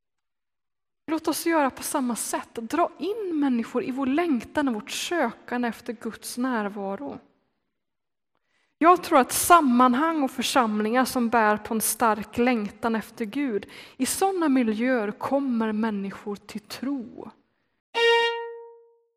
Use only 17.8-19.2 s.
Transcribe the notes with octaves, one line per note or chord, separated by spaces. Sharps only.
A#4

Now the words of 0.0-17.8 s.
Låt oss göra på samma sätt, dra in människor i vår längtan och vårt sökande efter Guds närvaro. Jag tror att sammanhang och församlingar som bär på en stark längtan efter Gud, i sådana miljöer kommer människor till tro.